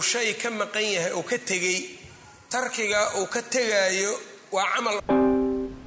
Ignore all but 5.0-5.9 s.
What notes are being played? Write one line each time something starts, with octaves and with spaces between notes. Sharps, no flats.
C4 G4 D5 G#5